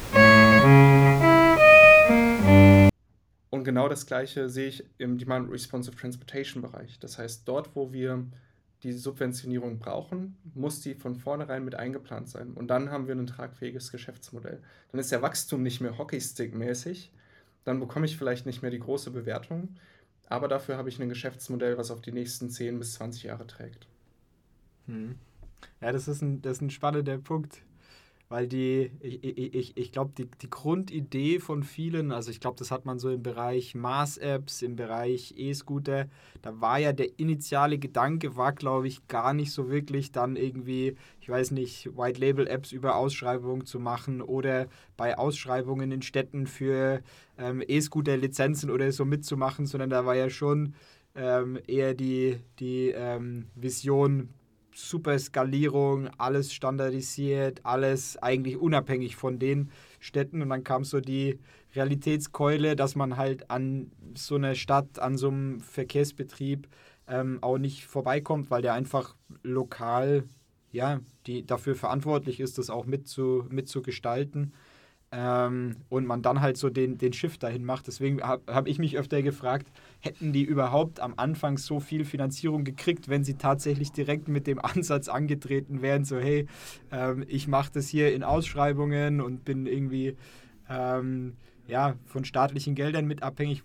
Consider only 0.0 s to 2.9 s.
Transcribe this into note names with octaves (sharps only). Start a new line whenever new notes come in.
A2 C#5
C#3
E4
D#5
A#3
G2 D4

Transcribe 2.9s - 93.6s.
Und genau das Gleiche sehe ich im Demand Responsive Transportation Bereich. Das heißt, dort, wo wir die Subventionierung brauchen, muss die von vornherein mit eingeplant sein. Und dann haben wir ein tragfähiges Geschäftsmodell. Dann ist der Wachstum nicht mehr Hockeystick-mäßig, dann bekomme ich vielleicht nicht mehr die große Bewertung, aber dafür habe ich ein Geschäftsmodell, was auf die nächsten 10 bis 20 Jahre trägt. Hm. Ja, das ist ein, das ist ein spannender Punkt. Weil die, ich, ich, ich glaube, die, die Grundidee von vielen, also ich glaube, das hat man so im Bereich Maß-Apps, im Bereich E-Scooter, da war ja der initiale Gedanke, war glaube ich gar nicht so wirklich dann irgendwie, ich weiß nicht, White-Label-Apps über Ausschreibungen zu machen oder bei Ausschreibungen in Städten für ähm, E-Scooter-Lizenzen oder so mitzumachen, sondern da war ja schon ähm, eher die, die ähm, Vision, super Skalierung, alles standardisiert, alles eigentlich unabhängig von den Städten. Und dann kam so die Realitätskeule, dass man halt an so einer Stadt, an so einem Verkehrsbetrieb ähm, auch nicht vorbeikommt, weil der einfach lokal ja, die dafür verantwortlich ist, das auch mit zu, mit. Ähm, und man dann halt so den, den Shift dahin macht. Deswegen habe hab ich mich öfter gefragt, hätten die überhaupt am Anfang so viel Finanzierung gekriegt, wenn sie tatsächlich direkt mit dem Ansatz angetreten wären, so hey, ähm, ich mache das hier in Ausschreibungen und bin irgendwie ähm, ja, von staatlichen Geldern mit abhängig.